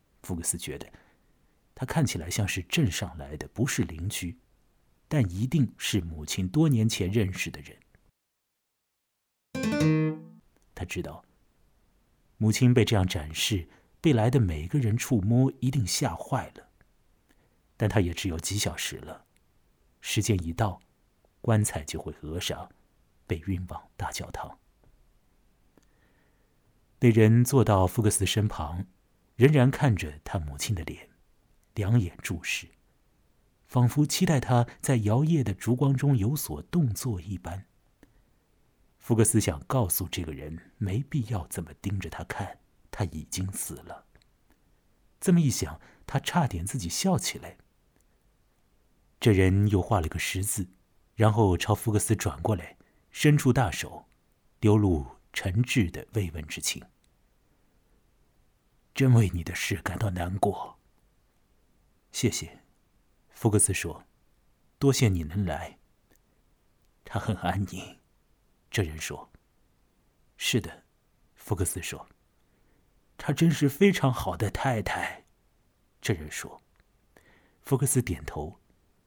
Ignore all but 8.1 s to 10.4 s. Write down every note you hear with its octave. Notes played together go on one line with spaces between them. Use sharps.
C4
A3
D4
D#3